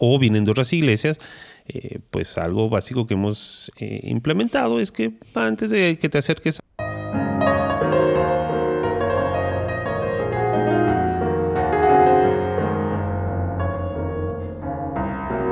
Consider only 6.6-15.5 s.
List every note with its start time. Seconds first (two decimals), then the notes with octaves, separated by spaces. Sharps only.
6.79 G#1 D#5
7.13 F#2 C#3 G#3
7.41 D#5
7.47 D#2 C#5
7.70 C#5
7.81 D#3 F#3 A#3
7.92 C5
8.15 D#2 C5
8.49 D#3 F#3 A#3
8.83 F#1 A#4
9.01 C#5
9.10 C5
9.17 F#2 C#3 C#5
9.34 D#5
9.51 A#1 C#5
9.68 D#5
9.85 G#2 D#3 A#3 C#5
10.02 C5
10.19 A#1 G#4
10.32 G#4
10.36 F#4
10.53 A#2 G#3 C4 D#4
10.67 D#4
10.71 F4
10.87 F2 F#4
11.21 D#3 A#3
11.55 D#2 F#4
11.72 G#4
11.83 F#4
11.89 C#3 F#3 C4 G#4
12.06 C5
12.24 F#2
12.58 D#3 G#3
12.91 F#1
13.26 F2 C#3
13.60 F1 C#5
13.93 F2 D#3 A#3
14.28 F1
14.62 D#2 C#3
14.96 C2
15.30 C3 F#3 A#3